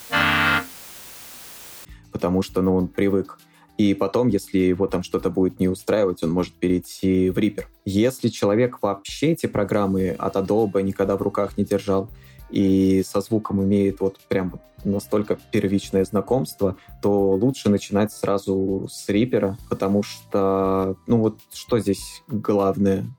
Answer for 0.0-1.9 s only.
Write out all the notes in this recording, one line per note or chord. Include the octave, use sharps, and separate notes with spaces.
F2 D#3 A#3 D4 D5
C5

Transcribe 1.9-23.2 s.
потому что ну, он привык. И потом, если его там что-то будет не устраивать, он может перейти в Reaper. Если человек вообще эти программы от Adobe никогда в руках не держал, и со звуком имеет вот прям настолько первичное знакомство, то лучше начинать сразу с Рипера, потому что, ну вот что здесь главное?